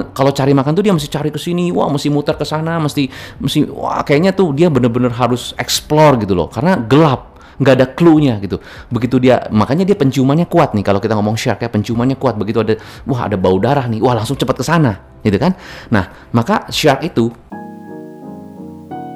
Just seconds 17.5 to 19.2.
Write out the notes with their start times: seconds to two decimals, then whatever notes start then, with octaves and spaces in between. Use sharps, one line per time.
17.51 G#2 F3 A#3 D#4 G#5
17.86 D#3 F#3 A#3 D#4
18.22 F#2 D#3 G#3 C4 D#4
18.56 F#2 D#3 A#3
18.90 C#3 F3 A#3 D#4 F#5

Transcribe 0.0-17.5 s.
kalau cari makan tuh dia mesti cari ke sini. Wah mesti muter ke sana mesti mesti wah kayaknya tuh dia bener-bener harus explore gitu loh. Karena gelap nggak ada clue-nya gitu. Begitu dia makanya dia penciumannya kuat nih. Kalau kita ngomong shark ya penciumannya kuat. Begitu ada wah ada bau darah nih. Wah langsung cepat ke sana gitu kan. Nah maka shark itu